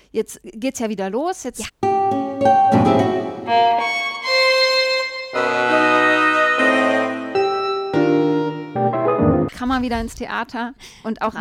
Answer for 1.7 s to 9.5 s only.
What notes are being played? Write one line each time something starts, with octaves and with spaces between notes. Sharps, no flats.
G4
C#4
C#5 G5
F2 G#2 B2 C#4 D4
C4 E4 G4 G#4
F#4
A#3
C#6
C5 C6
F#2 B2 B4 D#5 E6
D#4 D#5
A2 C4
G4 E6
D#3 D4 F4 A#4
B2 A3 G4 D5 G5
E4 C#5 E5 C6
G#4 B4 D#6
E2 G#2 D#3 G#3 A#3 D4
C4 F4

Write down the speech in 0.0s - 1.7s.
Jetzt geht es ja wieder los, jetzt ja.